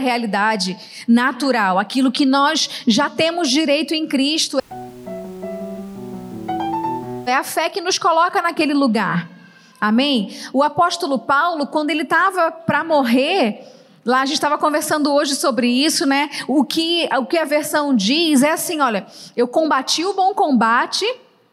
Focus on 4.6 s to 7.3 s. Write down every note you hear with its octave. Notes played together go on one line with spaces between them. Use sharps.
B2 F#5
B2
F#3 E5
F#3
G3 E5
G3
G3
B2
F#3
A2
E3 F#5
G5
E3
A5
B2 A5
B2